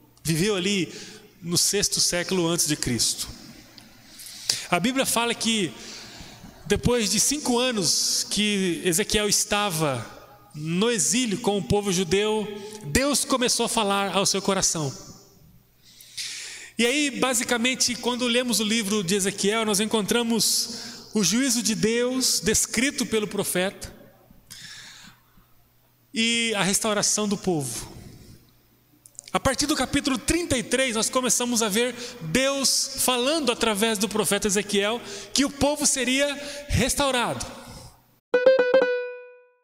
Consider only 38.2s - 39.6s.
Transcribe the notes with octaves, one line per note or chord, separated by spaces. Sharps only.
B4
C5
B4
C5
B4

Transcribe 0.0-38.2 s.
Viveu ali no sexto século antes de Cristo. A Bíblia fala que depois de cinco anos que Ezequiel estava no exílio com o povo judeu, Deus começou a falar ao seu coração. E aí, basicamente, quando lemos o livro de Ezequiel, nós encontramos o juízo de Deus descrito pelo profeta e a restauração do povo. A partir do capítulo 33, nós começamos a ver Deus falando através do profeta Ezequiel que o povo seria restaurado,